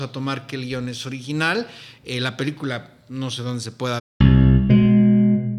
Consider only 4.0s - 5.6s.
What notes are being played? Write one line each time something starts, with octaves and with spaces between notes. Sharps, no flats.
C2
B2 G#3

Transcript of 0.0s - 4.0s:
a tomar que el guion es original. Eh, la película no sé dónde se pueda